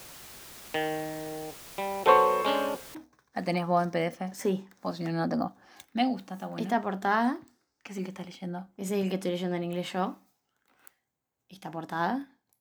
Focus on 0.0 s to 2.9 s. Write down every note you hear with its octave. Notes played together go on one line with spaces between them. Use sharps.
D#3
G3
F#3 B3 A4 C5 C#6
G#3 C#4 D4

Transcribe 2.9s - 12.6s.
¿Eh? La tenés vos en PDF. Sí. O si no, no la tengo. Me gusta, está buena. Esta portada, ¿Qué es el que estás leyendo? ese es el que estoy leyendo en inglés yo. Esta portada.